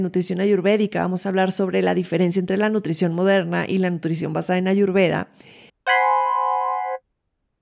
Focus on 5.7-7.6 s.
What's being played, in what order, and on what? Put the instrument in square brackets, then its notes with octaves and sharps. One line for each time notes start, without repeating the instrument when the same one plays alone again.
[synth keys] C5 F#5 G#5 B5 C6